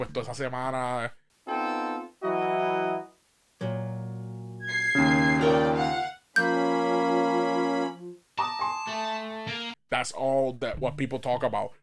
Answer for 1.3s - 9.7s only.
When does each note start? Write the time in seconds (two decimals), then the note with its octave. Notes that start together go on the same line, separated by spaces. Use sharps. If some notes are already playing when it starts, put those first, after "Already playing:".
1.47 B3 C4 D#4 F4 A4 G5
2.22 E3 F#3 E4 F#4 D#5
3.61 A#2 F#3
4.66 G#6 C7
4.95 D#2 C#3
5.41 F4 A#4 C#5 D5 G5
5.75 F5 F#5
6.36 F3 A#3 C#4 B5 G6
8.39 A5 A#5 D6 D#6
8.59 G#5 C6
8.87 A3
9.47 A#3